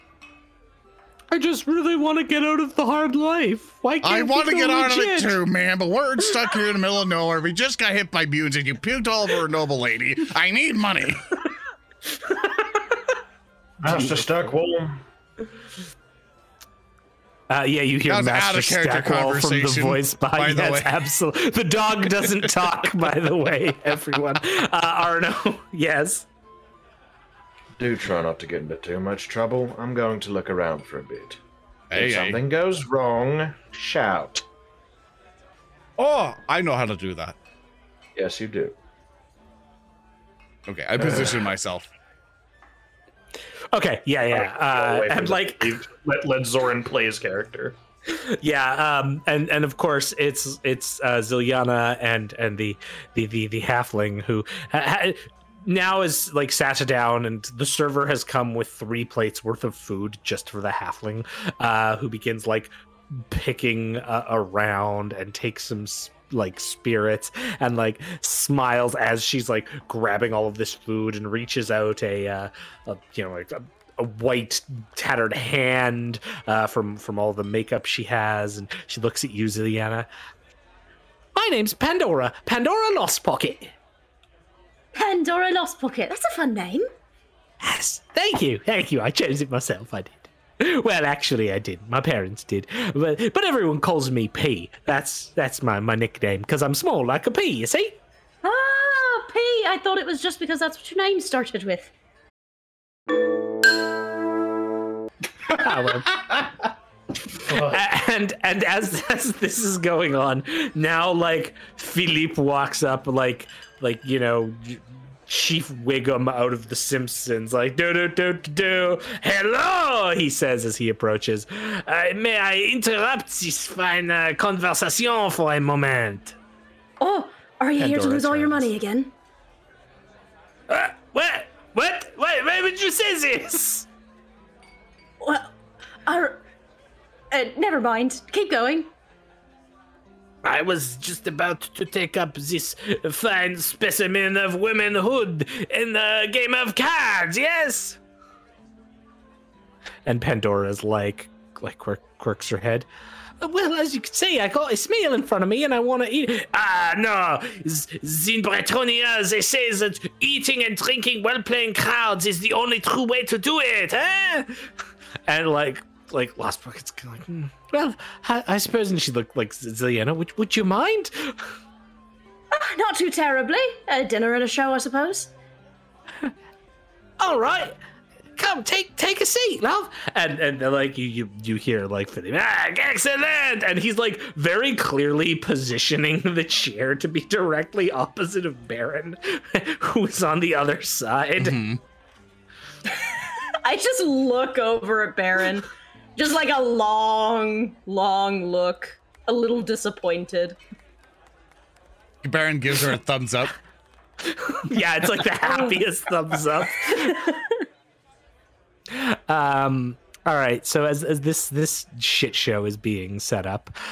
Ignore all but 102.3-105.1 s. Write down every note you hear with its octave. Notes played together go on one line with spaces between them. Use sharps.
A2 D#4 B4
E4 G6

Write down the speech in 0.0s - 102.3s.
I just really want to get out of the hard life. Why can't I we want to go get out of it too, man, but we're stuck here in the middle of nowhere. We just got hit by mutants and you puked all over a noble lady. I need money. Master Stackwall. Uh, yeah, you hear Master out Stackwall from the conversation, voice by behind. the Yes, absolutely. The dog doesn't talk, by the way, everyone. Uh, Arno, yes. Do try not to get into too much trouble. I'm going to look around for a bit. Hey, if hey. something goes wrong, shout. Oh, I know how to do that. Yes, you do. Okay, I position myself. Okay, yeah, yeah. Uh, and like, let, let Zoran play his character. yeah, um, and and of course it's it's uh, Zilyana and and the the the, the halfling who ha- ha- now is like sat down and the server has come with three plates worth of food just for the halfling, uh, who begins like picking uh, around and takes some like spirits and like smiles as she's like grabbing all of this food and reaches out a, uh, a you know like a, a white tattered hand uh, from from all the makeup she has and she looks at you Zilyana. My name's Pandora Pandora Lost Pocket Pandora Lost Pocket. That's a fun name. Yes, thank you, thank you. I chose it myself. I did. Well, actually, I did. My parents did, but but everyone calls me P. That's that's my my nickname because I'm small like a pea. You see? Ah, P. I thought it was just because that's what your name started with.